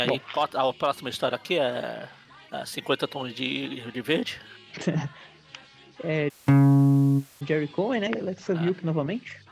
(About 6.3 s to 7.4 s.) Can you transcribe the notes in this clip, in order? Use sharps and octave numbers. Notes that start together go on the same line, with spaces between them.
C#3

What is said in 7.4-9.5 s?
Jerry Cohen, né? Alexa Vilk novamente.